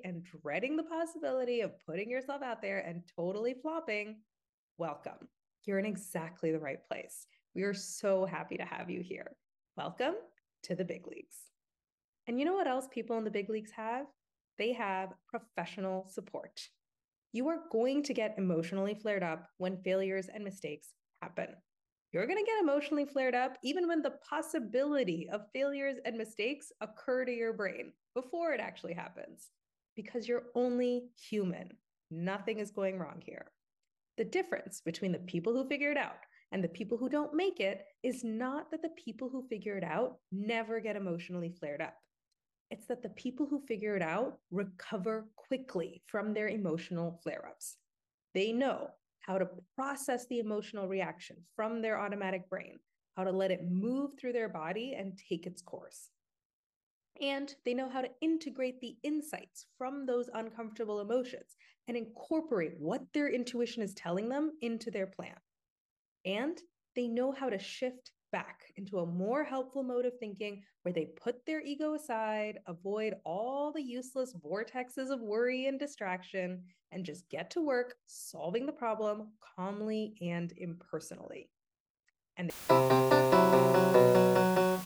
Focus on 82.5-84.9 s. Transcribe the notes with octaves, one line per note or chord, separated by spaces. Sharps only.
C3 E4
C3 C4
C3 D4
F#3 E4
C3
F#3
B2
F#3
F#3
F#3